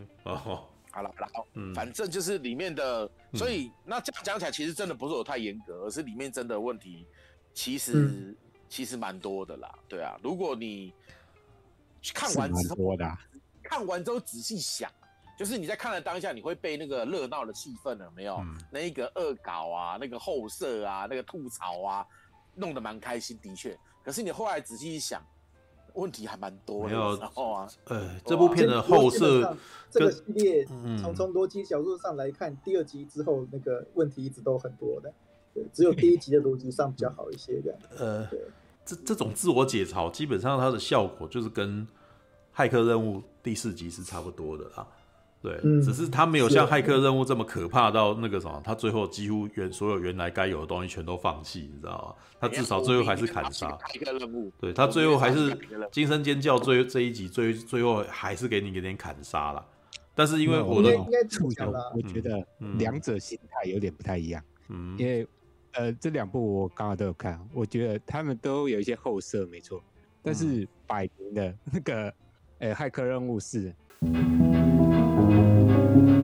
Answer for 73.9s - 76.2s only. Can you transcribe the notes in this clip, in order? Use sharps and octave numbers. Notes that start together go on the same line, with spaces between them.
E2
E2
E3
C3
E4
A#3
G#2
G#2
C3
C#4
C#3